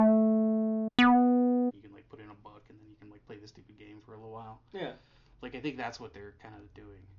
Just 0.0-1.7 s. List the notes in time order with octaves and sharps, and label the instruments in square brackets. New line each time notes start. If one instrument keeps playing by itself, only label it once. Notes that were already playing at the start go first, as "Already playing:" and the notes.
Already playing: [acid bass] A3
B3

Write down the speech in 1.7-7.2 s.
you can like put in a buck and then you can like play the stupid game for a little while. Yeah. Like I think that's what they're kind of doing,